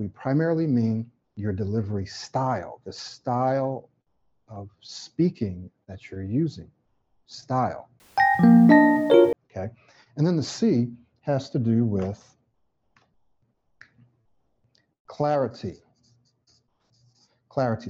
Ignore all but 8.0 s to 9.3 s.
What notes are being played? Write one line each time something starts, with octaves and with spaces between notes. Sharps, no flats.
G5 G#5 A#6
F3 A#3
D4 D#5 A5 A#6
F4 F#4 A#4 C#5